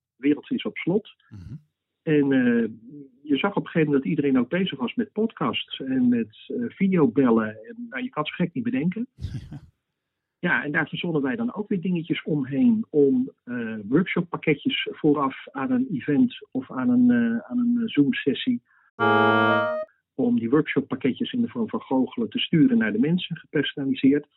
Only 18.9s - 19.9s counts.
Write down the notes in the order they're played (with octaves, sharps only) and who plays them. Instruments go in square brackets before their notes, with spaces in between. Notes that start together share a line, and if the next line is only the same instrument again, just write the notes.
[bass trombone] A2 [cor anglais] A#3 [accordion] G#4
[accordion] D#5